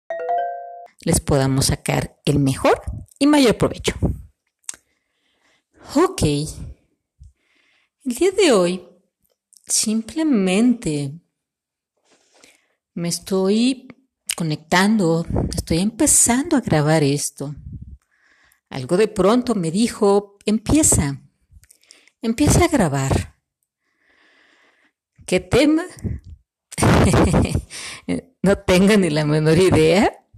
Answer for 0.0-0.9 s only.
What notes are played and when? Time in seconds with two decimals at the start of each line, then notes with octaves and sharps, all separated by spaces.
0.10 E5
0.19 B4
0.29 F5
0.38 C#5